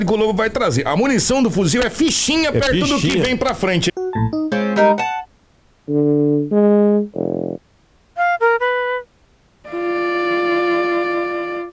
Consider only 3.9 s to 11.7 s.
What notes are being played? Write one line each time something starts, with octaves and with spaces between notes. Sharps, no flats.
F#4
A#1 A2 A5
D#4
G#3 C4 C#4 F4
G3 D#4 A#4
F#5 A5
D3
G#3
F1
F5
A#4
B4
F4 D5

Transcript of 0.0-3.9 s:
que o Lobo vai trazer. A munição do fuzil é fichinha perto do que fichinha. vem pra frente